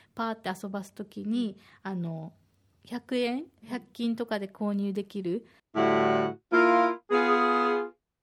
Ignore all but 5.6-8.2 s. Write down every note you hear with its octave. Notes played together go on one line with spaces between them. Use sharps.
A2 D3 G3 E4 F#4
A#3 E4 F4
B3 F4 G#4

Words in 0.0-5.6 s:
パーって遊ばす時に、あの 100円？100均とかで購入できる